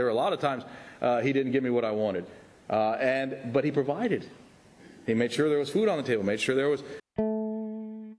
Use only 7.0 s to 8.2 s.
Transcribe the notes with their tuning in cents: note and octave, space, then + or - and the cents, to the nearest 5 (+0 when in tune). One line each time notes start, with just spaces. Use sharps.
A3 -15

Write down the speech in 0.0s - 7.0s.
There were a lot of times uh, he didn't give me what I wanted. Uh, and, but he provided. He made sure there was food on the table, made sure there was